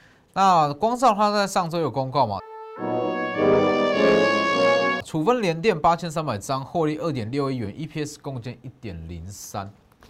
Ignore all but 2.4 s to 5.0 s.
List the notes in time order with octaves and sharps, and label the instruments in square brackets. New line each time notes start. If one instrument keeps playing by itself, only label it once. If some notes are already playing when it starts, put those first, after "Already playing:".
Already playing: [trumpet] A4
[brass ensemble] A#2 F#3 B3 D#4 [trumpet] C#5
[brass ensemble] G#2 D#3 G3 B3 D#4 [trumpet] D5
[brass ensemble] A2 F3 G#3 C#4 [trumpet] C#5
[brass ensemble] B2 F#3 A#3 C#4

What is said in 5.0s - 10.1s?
处分联电八千三百张，获利二点六亿元，EPS 贡献一点零三，